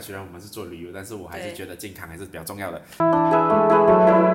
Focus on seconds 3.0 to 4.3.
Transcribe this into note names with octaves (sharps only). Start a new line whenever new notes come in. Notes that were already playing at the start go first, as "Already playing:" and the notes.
Already playing: E3 E4
D4
G#4 B4 E5
G#3 A3
E4 G#4 B4
F#3 A3
E4 B4 D5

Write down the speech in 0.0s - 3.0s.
虽然我们是做旅游，但是我还是觉得健康还是比较重要的。